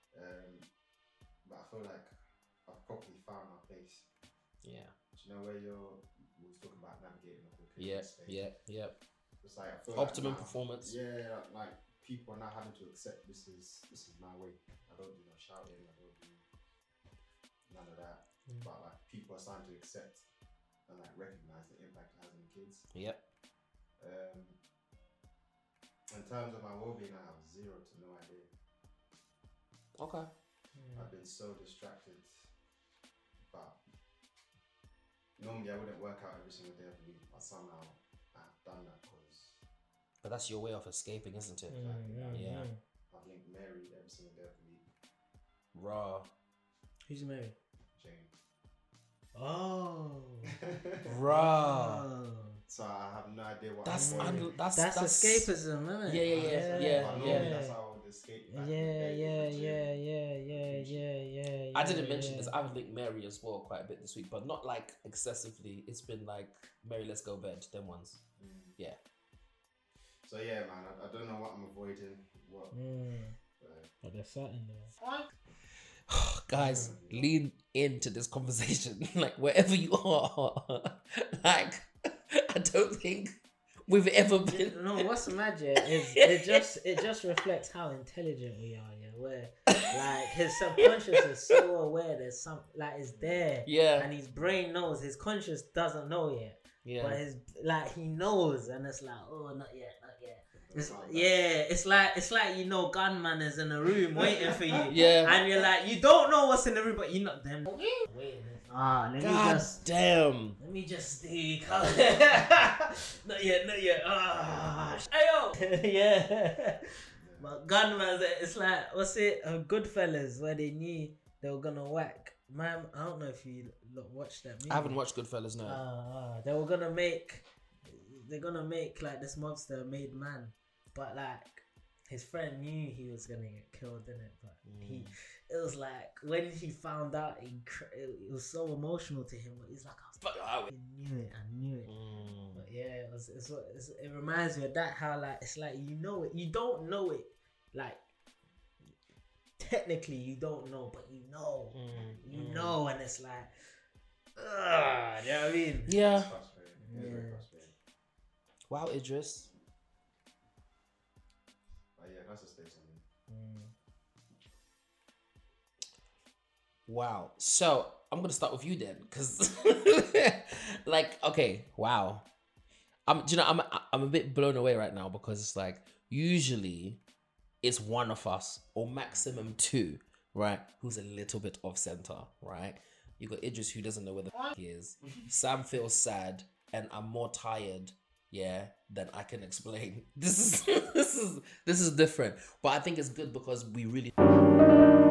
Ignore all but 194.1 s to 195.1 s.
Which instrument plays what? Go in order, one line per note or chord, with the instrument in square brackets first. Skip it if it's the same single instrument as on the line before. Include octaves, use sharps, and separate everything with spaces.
[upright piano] G2 D#3 F#3 A#3 C#4 [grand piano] D4
[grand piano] D#4
D4
D#4